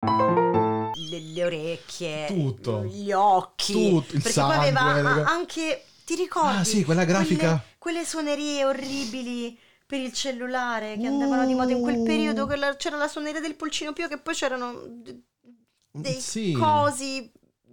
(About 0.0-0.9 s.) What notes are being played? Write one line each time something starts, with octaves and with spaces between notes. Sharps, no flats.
A2 B5
C5 C6
F3
A#4 A#5
A2 A4 A5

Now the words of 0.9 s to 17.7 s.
le, le orecchie, Tutto. gli occhi. Tutto, il perché sangue, poi aveva le- anche, ti ricordi? Ah, sì, quella grafica. Quelle, quelle suonerie orribili per il cellulare che andavano di moda in quel periodo. quella- c'era la suoneria del Polcino Pio che poi c'erano dei Sì. cosi